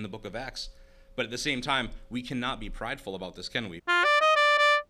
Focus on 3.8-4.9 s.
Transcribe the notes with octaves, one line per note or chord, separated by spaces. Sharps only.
F4
D5
D#5
D5
D5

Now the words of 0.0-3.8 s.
the book of Acts? But at the same time, we cannot be prideful about this, can we?